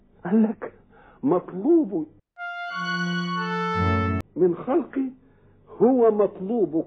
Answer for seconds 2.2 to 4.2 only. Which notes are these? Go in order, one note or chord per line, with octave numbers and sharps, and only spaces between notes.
F5
F3 C#6 F#6
A4
F#2 A2